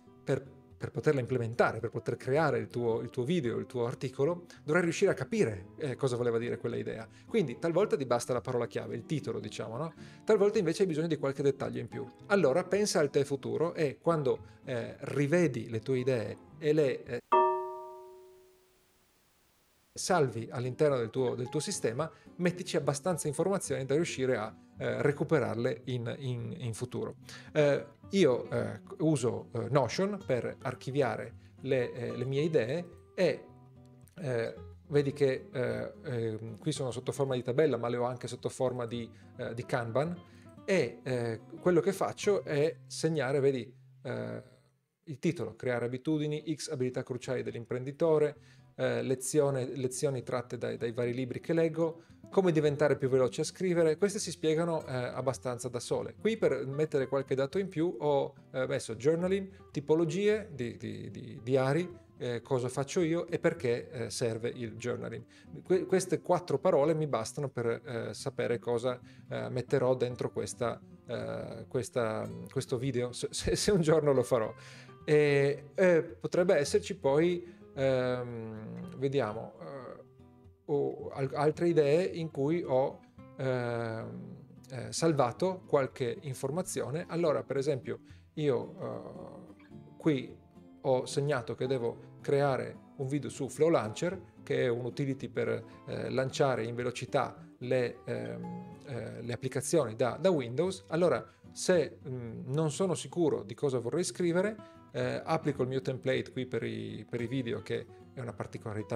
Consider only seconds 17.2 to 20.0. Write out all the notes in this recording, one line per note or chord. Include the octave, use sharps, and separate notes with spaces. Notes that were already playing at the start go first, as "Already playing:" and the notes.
F#4 D#5 A#5 D6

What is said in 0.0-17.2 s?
per per poterla implementare, per poter creare il tuo, il tuo, video, il tuo articolo, dovrai riuscire a capire eh, cosa voleva dire quella idea. Quindi talvolta ti basta la parola chiave, il titolo, diciamo, no? Talvolta invece hai bisogno di qualche dettaglio in più. Allora pensa al te futuro e quando eh, rivedi le tue idee e le eh,